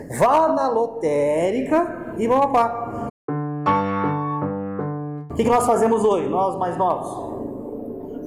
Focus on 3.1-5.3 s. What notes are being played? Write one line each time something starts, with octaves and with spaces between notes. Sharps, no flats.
D3
G2 A5 C#6
D3
G2
D3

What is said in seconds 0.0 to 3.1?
vá na lotérica e vamos lá.